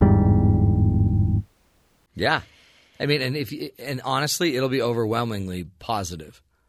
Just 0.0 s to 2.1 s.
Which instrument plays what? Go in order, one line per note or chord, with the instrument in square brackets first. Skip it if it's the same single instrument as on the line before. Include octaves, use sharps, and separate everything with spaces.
[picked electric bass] G1 E2 G#2 G3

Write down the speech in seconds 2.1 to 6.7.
Yeah. I mean, and if you, and honestly, it'll be overwhelmingly positive.